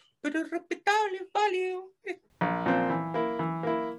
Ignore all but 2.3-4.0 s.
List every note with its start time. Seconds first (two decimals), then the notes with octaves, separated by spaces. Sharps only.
2.41 A#1
2.66 A#2 F3 C4
2.90 E3
3.14 A#3 E4
3.39 E3
3.63 A#3 E4